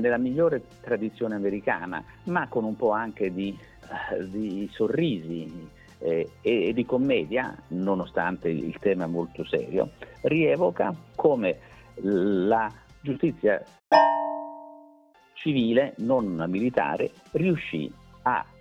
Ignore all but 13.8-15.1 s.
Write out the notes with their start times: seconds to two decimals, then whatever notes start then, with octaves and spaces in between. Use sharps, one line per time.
13.92 D4 D#5 E5 A5 A#5 C6